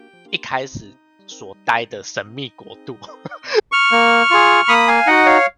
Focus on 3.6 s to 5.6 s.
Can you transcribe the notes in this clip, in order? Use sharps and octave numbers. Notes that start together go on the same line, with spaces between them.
C#6 F6
A#3
F4 G#4
A#3 B5 D#6
F5 G#5
D#4 F#4 D#5 F#5
C#5 F5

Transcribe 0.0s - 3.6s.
一开始所待的神秘国度。